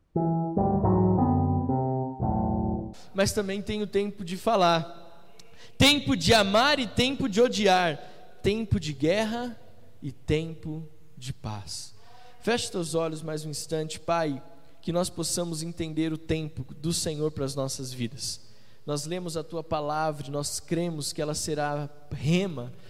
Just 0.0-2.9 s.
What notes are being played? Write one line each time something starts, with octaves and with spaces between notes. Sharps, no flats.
E3
G#1 D2 G3
B1 G#2 E3 F#3
F#2 D3 B3 C4
C3
E1 B1 A2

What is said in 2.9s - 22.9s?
mas também tem o tempo de falar. Tempo de amar e tempo de odiar, tempo de guerra e tempo de paz. Feche teus olhos mais um instante, Pai que nós possamos entender o tempo do Senhor para as nossas vidas. Nós lemos a tua palavra nós cremos que ela será rema